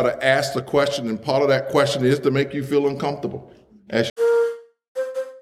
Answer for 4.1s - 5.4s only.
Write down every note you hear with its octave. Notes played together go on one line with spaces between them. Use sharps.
A#4
C5
C5